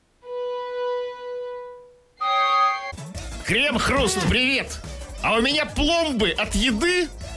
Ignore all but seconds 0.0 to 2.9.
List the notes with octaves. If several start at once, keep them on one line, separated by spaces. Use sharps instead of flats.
B4
C#5 G5 D#6 C7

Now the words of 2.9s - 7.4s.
Крем Хруст, привет. А у меня пломбы от еды